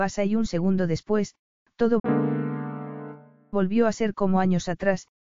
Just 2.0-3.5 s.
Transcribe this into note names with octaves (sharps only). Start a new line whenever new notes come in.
D3 G#3 A#3 B3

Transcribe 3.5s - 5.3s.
volvió a ser como años atrás,